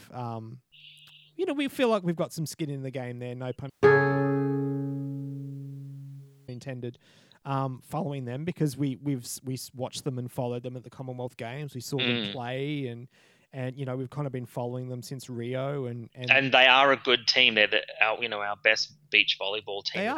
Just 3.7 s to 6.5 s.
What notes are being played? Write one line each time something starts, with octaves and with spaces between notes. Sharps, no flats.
C#3 G#4 A4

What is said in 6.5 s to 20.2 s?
intended. Um, following them because we we've we watched them and followed them at the Commonwealth Games. We saw them Mm. play and and you know we've kind of been following them since Rio and and, and they are a good team they're the, our you know our best beach volleyball team we've